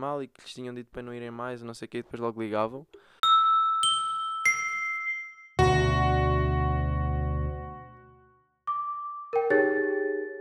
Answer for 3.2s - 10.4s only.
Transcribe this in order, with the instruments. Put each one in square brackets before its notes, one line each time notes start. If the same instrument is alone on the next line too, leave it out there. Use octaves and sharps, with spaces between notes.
[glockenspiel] E6
G7
C7
[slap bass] D2 B2 D3 [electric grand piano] F#4
[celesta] D6
A#4 G5
D#4 G4 G#4 C#5 A6